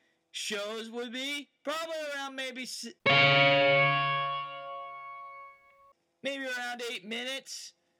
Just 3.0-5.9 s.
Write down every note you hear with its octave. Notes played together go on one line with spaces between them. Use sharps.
C#5 F5